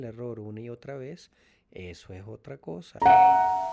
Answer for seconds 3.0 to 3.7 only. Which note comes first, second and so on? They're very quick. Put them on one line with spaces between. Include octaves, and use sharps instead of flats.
A#5 F#5 E5